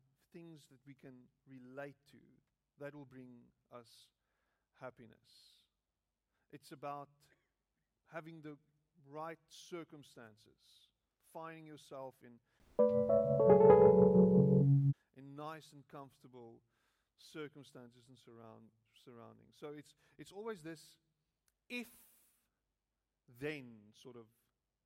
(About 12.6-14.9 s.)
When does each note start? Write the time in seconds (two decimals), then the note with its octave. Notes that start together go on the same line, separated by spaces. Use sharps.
12.79 A3 B4 D5
13.02 D2
13.09 C#5 E5
13.25 C#3
13.40 A4 C#5
13.47 F#3 G#4
13.60 A4
13.69 D2 G#4 B4
13.93 F#3
14.15 F#3
14.38 C#3
14.60 C#3